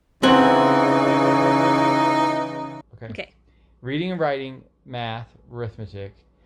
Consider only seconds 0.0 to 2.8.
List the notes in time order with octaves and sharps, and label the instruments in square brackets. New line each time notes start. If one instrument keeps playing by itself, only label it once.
[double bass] C#3 [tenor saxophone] E3 [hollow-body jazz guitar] C4 F#5 G#5 [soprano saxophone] D#4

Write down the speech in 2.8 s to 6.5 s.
Okay. Okay. Reading and writing, math, arithmetic,